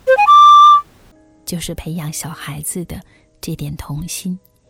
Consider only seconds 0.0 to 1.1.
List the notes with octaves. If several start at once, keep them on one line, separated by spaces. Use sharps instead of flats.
C5
G#5
D6